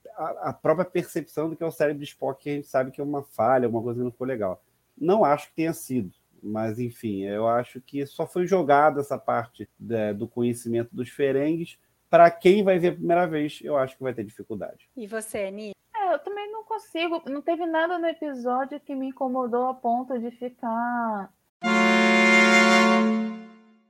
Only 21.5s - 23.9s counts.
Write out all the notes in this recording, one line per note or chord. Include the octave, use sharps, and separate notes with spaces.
F#3 A3 F4 F5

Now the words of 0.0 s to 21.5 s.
a, a, própria percepção do que é o cérebro de Spock, que a gente sabe que é uma falha, alguma coisa que não ficou legal. Não acho que tenha sido. Mas, enfim, eu acho que só foi jogada essa parte é, do conhecimento dos ferengues. Para quem vai ver a primeira vez, eu acho que vai ter dificuldade. E você, Ani? É, eu também não consigo. Não teve nada no episódio que me incomodou a ponto de ficar